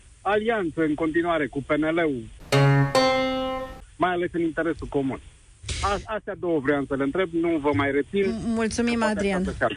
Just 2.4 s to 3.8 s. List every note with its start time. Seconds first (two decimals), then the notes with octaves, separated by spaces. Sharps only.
2.52 C#3
2.95 C4